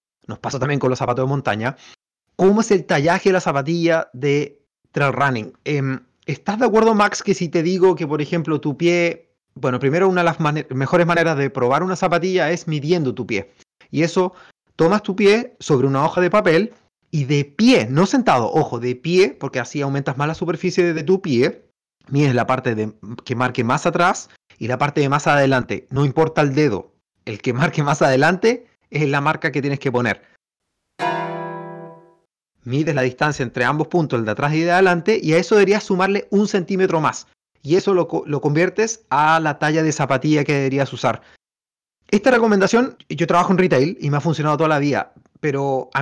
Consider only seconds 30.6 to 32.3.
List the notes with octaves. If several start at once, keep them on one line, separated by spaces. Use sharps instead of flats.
E3 G3 E4 F4 B4 A#5